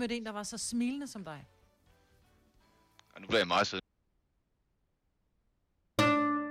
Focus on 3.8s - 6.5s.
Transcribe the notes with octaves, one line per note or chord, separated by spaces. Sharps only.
D4